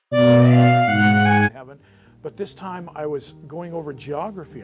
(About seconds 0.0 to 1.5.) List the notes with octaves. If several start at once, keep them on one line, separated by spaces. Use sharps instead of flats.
B2 D5
F5
G#2 F#5
G#5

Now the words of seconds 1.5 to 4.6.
heaven, but this time I was going over geography.